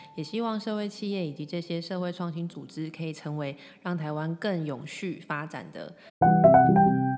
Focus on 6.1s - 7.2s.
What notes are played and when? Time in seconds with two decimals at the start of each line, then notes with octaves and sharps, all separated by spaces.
6.21 E3 G3 F#5
6.44 C3 E5
6.54 F#5
6.64 E3 G3
6.76 G5
6.86 C3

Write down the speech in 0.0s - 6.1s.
也希望社会企业以及这些社会创新组织可以成为让台湾更永续发展的